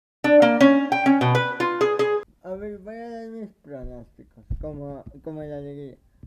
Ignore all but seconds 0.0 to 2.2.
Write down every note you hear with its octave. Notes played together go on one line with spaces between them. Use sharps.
D4
A#3
C#4
G5
C#4
B2
B4
F4
G#4
G#4